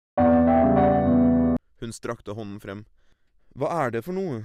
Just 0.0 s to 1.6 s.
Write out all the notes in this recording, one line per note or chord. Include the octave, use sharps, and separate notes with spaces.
E2 D5 F#5
E5 G5
C#3 G3
D5 F#5
E2